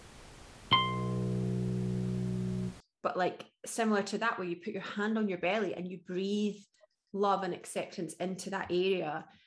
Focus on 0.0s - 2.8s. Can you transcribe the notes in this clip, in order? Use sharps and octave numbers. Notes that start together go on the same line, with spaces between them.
B1 C6